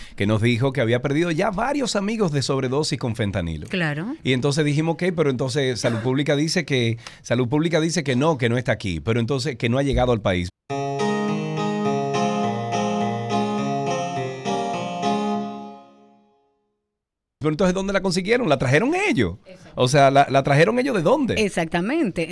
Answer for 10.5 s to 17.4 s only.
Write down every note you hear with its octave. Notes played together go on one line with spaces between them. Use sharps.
C#3
G#3 D#4 A#4
D#3
G#3 D#4
C#3
F3 G#3 C4 F4
A#2
F3 G#3 C4
A#2
G#3 C#4 F4
C#3
F3 C4
C3
G3 A#3 C#4
F3
G#3 C#4 F4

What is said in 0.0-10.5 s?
que nos dijo que había perdido ya varios amigos de sobredosis con fentanilo. Claro. Y entonces dijimos, ok, pero entonces Salud Pública dice que Salud Pública dice que no, que no está aquí, pero entonces que no ha llegado al país.